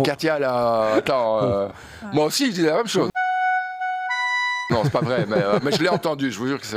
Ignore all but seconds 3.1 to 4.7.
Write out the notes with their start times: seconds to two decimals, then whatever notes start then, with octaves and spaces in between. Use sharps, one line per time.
3.16 F#5
3.80 F#5
4.09 B5